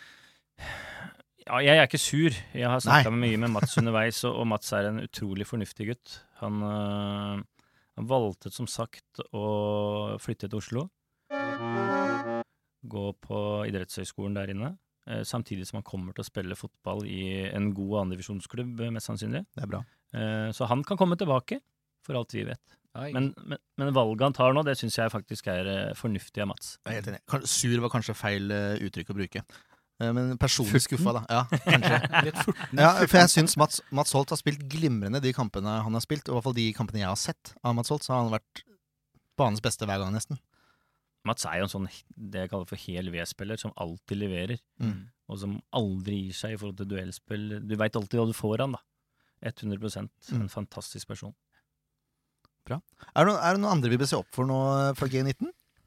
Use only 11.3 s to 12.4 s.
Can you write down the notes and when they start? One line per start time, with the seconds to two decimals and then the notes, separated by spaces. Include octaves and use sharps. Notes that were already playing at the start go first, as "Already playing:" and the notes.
Already playing: C#4 D5
11.39 A#2
11.55 A#2
11.72 G3
11.88 C#4
12.04 A#2
12.20 A#2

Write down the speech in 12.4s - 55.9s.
gå på idrettshøyskolen der inne, eh, samtidig som han kommer til å spille fotball i en god andredivisjonsklubb, eh, mest sannsynlig. Det er bra. Eh, Så han kan komme tilbake, for alt vi vet. Men, men, men valget han tar nå, det syns jeg faktisk er eh, fornuftig av Mats. Jeg er helt enig. Sur var kanskje feil eh, uttrykk å bruke. Eh, Men personlig skuffa, da. Ja, kanskje. Ja, for jeg syns Mats, Mats Holt har spilt glimrende de kampene han har spilt. Og i hvert fall de kampene jeg har sett av Mats Holt, så har han vært banens beste hver gang, nesten. Mats er jo en sånn det jeg kaller for hel V-spiller, som alltid leverer. Mm. Og som aldri gir seg i forhold til duellspill. Du veit alltid hva du får han, da. 100 Mm. En fantastisk person. Er det, noen, er det noen andre vi bør se opp for nå fra G19?